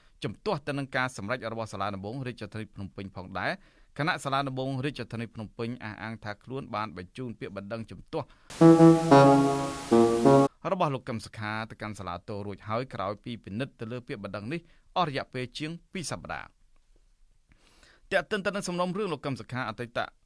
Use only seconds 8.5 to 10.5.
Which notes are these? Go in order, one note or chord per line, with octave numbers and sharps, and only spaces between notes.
E3
E3
C#3
A#2
C#3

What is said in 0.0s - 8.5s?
ជំទាស់ទៅនឹងការសម្រេចរបស់សាលាដំបងរាជធានីភ្នំពេញផងដែរគណៈសាលាដំបងរាជធានីភ្នំពេញអះអាងថាខ្លួនបានបញ្ជូនពាក្យបណ្ដឹងជំទាស់